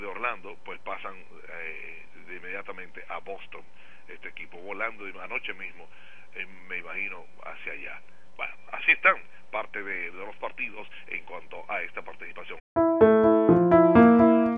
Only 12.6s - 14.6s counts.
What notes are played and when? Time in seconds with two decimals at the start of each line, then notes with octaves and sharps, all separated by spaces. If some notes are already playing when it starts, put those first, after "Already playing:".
12.76 E4
13.01 A3
13.24 E4
13.49 F3
13.71 E4
13.95 A#3
14.19 E4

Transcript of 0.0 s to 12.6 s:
de Orlando pues pasan eh, de inmediatamente a Boston, este equipo, volando anoche mismo, eh, me imagino, hacia allá. Bueno, así están parte de, los partidos en cuanto a esta participación.